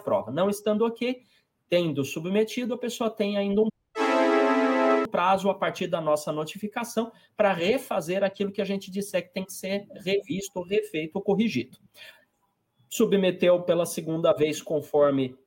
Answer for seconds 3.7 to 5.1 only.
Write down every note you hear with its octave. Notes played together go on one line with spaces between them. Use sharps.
C4 C#4 E4 G#4 A4 E5